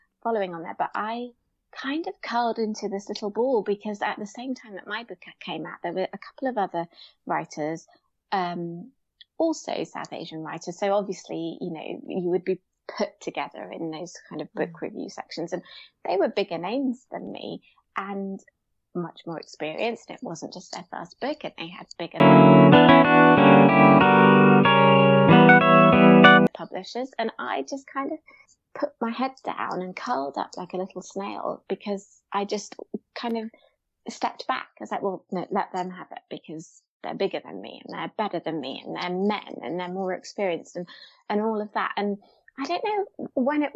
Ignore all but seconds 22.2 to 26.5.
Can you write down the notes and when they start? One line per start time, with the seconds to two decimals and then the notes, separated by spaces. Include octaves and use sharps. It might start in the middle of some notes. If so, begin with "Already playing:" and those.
Already playing: D3 F#3 A#3 C#4 E4
22.72 E3 B3 D4
22.89 C#4 E4
23.04 D4 F#4
23.37 D3 G3 A#3 C#4
23.69 E4 G4
24.00 D3 G3 B3 F#4 A#4
24.65 C#3 G3 C#4 A#4 C#5
25.29 E3 G3 B3
25.49 F#5
25.61 C#5 E5
25.93 E3 G3 B3
26.24 D5 F#5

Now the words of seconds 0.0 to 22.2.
following on there but i kind of curled into this little ball because at the same time that my book came out there were a couple of other writers um, also South Asian writers. So obviously, you know, you would be put together in those kind of book mm. review sections. And they were bigger names than me and much more experienced. It wasn't just their first book and they had bigger